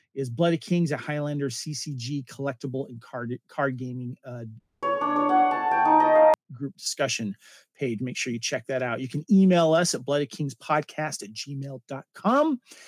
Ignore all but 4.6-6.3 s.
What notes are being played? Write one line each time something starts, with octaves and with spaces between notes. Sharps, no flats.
C#5
D4
C#5
F#5
A5
G5
D#4
D#5
F5